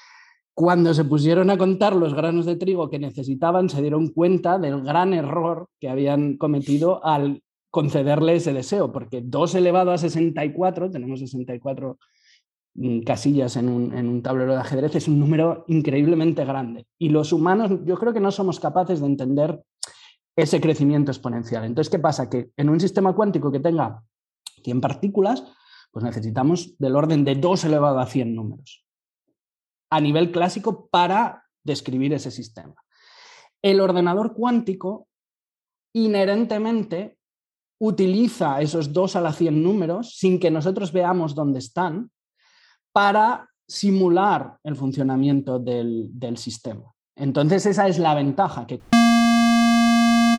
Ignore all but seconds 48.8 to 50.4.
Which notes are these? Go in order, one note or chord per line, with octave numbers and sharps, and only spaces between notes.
A#3